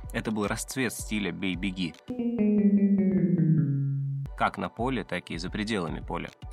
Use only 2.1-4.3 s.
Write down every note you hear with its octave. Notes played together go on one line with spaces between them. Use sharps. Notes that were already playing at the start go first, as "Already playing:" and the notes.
Already playing: B3
A#3
G#3
G3
G3
F#3
F3
E3
D#3
C#3